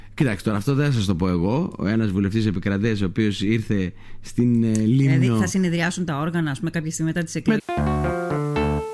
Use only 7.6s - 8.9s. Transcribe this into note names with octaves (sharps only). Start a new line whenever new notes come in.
F4
D2
F#4
F3
D3
D2 A4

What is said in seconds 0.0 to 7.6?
Κοιτάξτε, τώρα αυτό δεν θα σας το πω εγώ. Ο ένας βουλευτής επικρατέα, ο οποίος ήρθε στην ε, Λίμνο. Δηλαδή θα συνεδριάσουν τα όργανα, ας πούμε, κάποια στιγμή μετά τις εκλογέ.